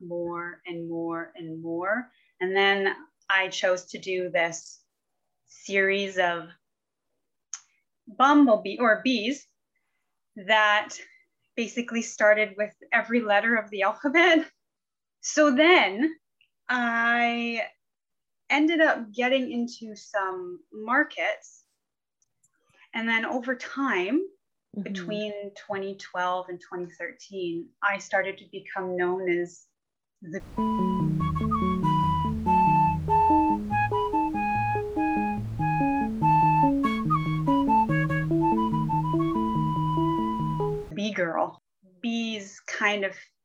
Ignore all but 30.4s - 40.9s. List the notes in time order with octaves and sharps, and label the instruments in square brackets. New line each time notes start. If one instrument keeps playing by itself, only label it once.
[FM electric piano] A3 [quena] B5
[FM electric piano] F#3
D#3
[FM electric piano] E2 [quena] C#6
[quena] C#6
[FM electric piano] A3
[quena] D#6
C#6
[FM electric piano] F#3
[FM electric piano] D#3 [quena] B5
[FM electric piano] E2
A3
[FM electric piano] F#3 [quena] A5
[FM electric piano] D#3
E2
[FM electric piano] G#4 [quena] A5
[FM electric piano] D#4
G#3
[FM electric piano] A2 [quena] G#5
[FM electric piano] G#4 [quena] B5
[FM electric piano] D#4 [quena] A5
[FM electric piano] G#3 [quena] G#5
[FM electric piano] A2
G#4
[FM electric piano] D#4 [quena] G#5
[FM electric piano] G#3
A2
[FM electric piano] D#3 [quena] G#5
[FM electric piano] C#4
A3
[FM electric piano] D#3 [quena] A5
[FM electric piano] D#3
C#4
[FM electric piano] A3 [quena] C#6
[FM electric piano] D#3 [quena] D#6
[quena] C#6
[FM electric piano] D#3
[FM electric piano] C#4 [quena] B5
[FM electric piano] A3 [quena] A5
[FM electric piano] D#3 [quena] C#5
[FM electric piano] D#3 [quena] C#5
[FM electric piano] E4
[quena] A5
[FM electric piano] A3 [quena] B5
[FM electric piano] D#3 [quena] B5
[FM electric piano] D#3 [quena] A5
[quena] B5
[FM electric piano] E4
[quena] C#6
[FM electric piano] A3 [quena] B5
[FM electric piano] D#3
D#3
E4
A3
D#3
G#4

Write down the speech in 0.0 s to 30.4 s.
more and more and more. And then I chose to do this series of bumblebee or bees that basically started with every letter of the alphabet. So then I ended up getting into some markets. And then over time, mm-hmm. between 2012 and 2013, I started to become known as the